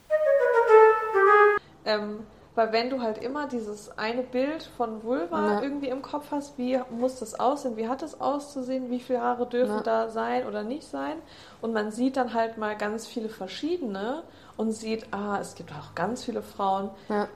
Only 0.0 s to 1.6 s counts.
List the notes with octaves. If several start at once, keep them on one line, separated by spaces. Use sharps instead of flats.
D#5
C#5
B4
A#4
A4
G4
G#4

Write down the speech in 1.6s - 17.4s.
Ähm, weil wenn du halt immer dieses eine Bild von Vulva Ja. irgendwie im Kopf hast, wie muss das aussehen, wie hat es auszusehen, wie viele Haare dürfen Ja. da sein oder nicht sein. Und man sieht dann halt mal ganz viele verschiedene und sieht, ah, es gibt auch ganz viele Frauen, Ja.